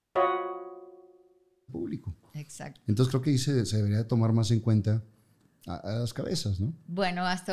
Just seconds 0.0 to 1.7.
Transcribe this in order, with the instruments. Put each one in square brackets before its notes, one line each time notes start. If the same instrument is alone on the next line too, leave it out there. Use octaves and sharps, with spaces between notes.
[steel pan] F4 F#4 C#5 D#5 B5